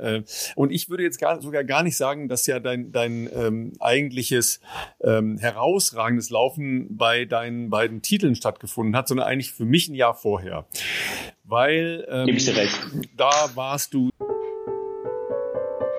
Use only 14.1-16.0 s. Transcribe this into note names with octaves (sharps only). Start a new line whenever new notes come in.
G#4
G4 A4
G4 A4
A4 B4
B4 C#5
C5 D5
C5 D5